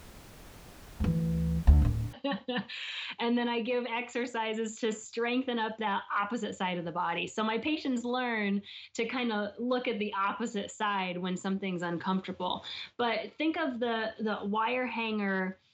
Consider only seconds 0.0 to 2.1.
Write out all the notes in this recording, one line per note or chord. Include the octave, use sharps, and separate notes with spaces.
D2 E3
D2
D1 D4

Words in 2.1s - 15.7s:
and then I give exercises to strengthen up that opposite side of the body. So my patients learn to kind of look at the opposite side when something's uncomfortable. But think of the the wire hanger.